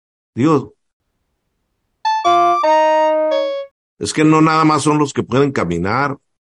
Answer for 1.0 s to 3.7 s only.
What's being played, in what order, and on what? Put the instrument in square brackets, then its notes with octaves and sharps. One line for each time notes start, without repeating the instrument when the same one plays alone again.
[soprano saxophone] A5
[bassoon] F4 [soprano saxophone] D6
[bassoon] D#4 [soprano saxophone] A#5
[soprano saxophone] C#5